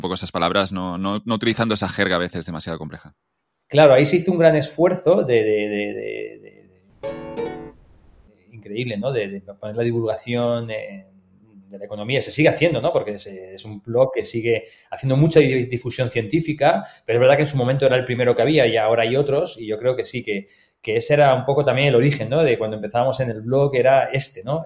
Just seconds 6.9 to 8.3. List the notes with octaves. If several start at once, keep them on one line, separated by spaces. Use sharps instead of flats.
E2 D3 C#5
E2 D3 A#4
F#4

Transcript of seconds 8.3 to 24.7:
increíble, ¿no? De, poner la divulgación de la economía. Se sigue haciendo, ¿no? Porque es, es, un blog que sigue haciendo mucha difusión científica, pero es verdad que en su momento era el primero que había y ahora hay otros, y yo creo que sí que que ese era un poco también el origen, ¿no? De cuando empezábamos en el blog, era este, ¿no?